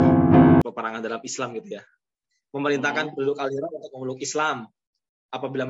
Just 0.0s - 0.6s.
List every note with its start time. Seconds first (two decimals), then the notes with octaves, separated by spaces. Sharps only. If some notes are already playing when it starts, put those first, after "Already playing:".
Already playing: G1 F2 C3 E3
0.31 G1 F2 C3 E3